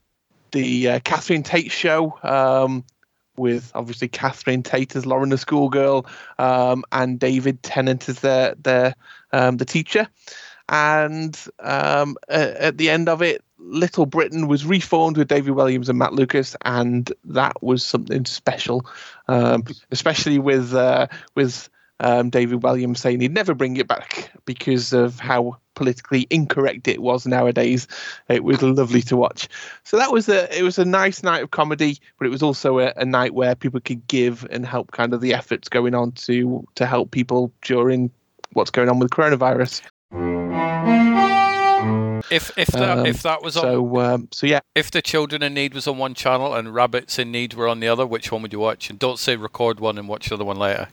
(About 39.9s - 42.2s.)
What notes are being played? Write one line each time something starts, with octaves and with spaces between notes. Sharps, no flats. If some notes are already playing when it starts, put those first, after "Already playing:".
F2
E3
A#3
G4
A2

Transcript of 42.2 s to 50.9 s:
If if that Um, if that was on, so um, so yeah. if the children in need was on one channel and rabbits in need were on the other, which one would you watch? And don't say record one and watch the other one later.